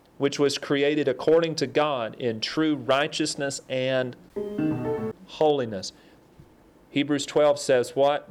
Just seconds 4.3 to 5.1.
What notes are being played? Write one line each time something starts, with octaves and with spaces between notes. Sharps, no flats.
G#3
D#3
B2
A4
A2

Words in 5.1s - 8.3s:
holiness." Hebrews 12 says what?